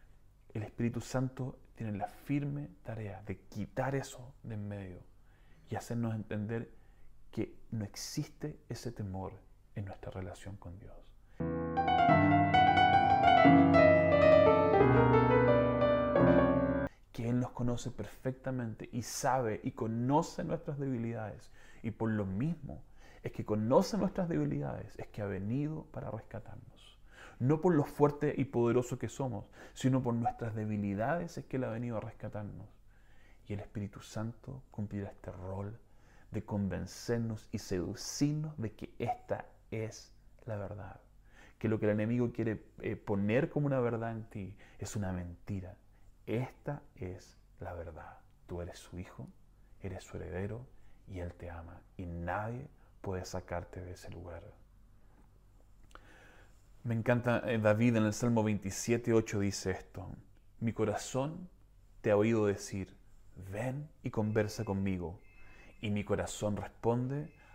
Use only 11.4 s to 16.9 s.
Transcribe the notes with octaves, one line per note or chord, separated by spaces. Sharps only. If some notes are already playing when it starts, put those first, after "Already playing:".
Already playing: E2 C#3 E3
G5
F#5
F5
G2 D#3 E5
F5
F#5
G5
F#5
G5
G5
F5
F#5
E5
F#2 C#3 E3 F5
E5
D#5
D5
D#5
D5
A4
G4
C#2 B2 G#4
A#4
A4
B4
D5
D5
C#2 C3 F3 C#5
D5
C#5